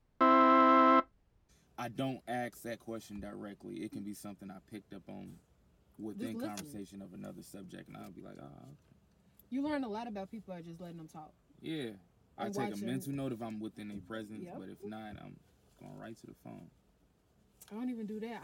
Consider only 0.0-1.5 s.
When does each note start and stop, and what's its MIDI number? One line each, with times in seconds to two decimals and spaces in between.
0.21 0.99 60
0.21 0.99 64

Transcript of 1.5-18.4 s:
I don't ask that question directly. It can be something I picked up on within conversation of another subject and I'll be like, ah, okay. you learn a lot about people by just letting them talk. yeah. I take watching- a mental note if I'm within a presence, Yep. but if not, I'm going right to the phone. I don't even do that.